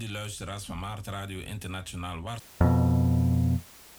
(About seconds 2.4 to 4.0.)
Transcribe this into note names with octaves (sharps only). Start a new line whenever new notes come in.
F2 B2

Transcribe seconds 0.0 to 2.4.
die luisteraars van Maart Radio Internationaal, waar